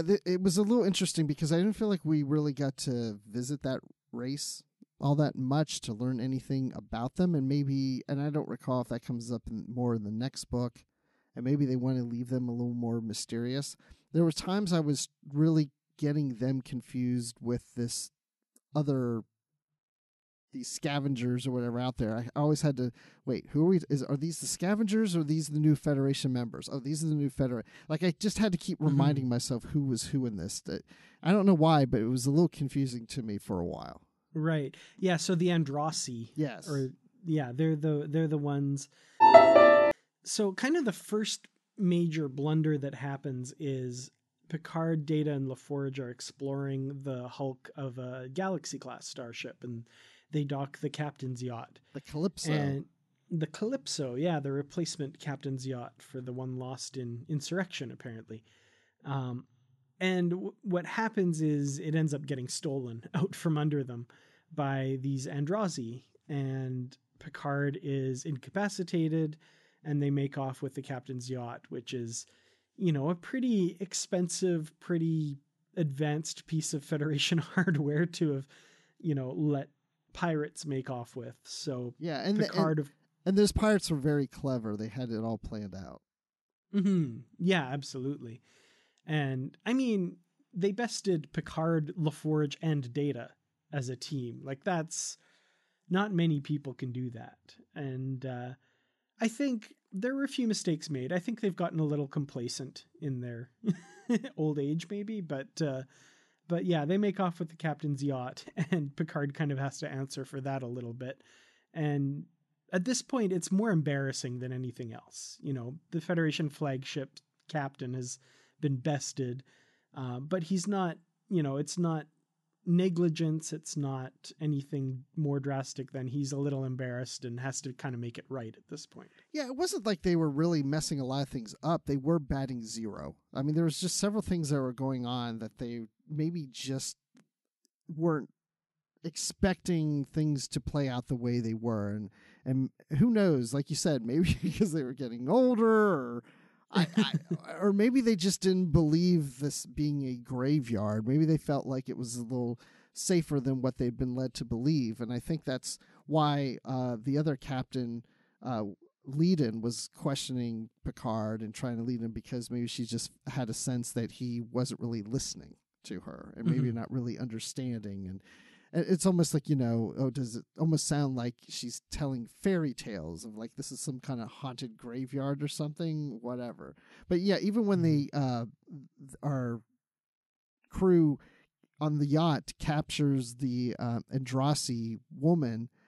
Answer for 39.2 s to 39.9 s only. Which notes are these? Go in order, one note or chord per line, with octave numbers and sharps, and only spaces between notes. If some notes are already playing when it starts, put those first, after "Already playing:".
Already playing: A5 A#5
E5
D5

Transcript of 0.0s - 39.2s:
Th- it was a little interesting because I didn't feel like we really got to visit that race all that much to learn anything about them, and maybe and I don't recall if that comes up in, more in the next book, and maybe they want to leave them a little more mysterious. There were times I was really getting them confused with this other these scavengers or whatever out there. I always had to wait. Who are we? Is are these the scavengers or are these the new Federation members? Oh, these are the new Federation. Like I just had to keep mm-hmm. reminding myself who was who in this. That I don't know why, but it was a little confusing to me for a while. Right. Yeah. So the Androssi. Yes. Or yeah, they're the they're the ones.